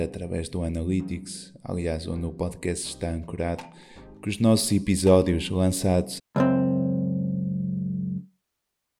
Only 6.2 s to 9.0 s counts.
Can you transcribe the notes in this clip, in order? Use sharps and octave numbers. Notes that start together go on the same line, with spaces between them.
C#2 F#2 C4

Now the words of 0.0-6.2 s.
através do Analytics, aliás, onde o podcast está ancorado, que os nossos episódios lançados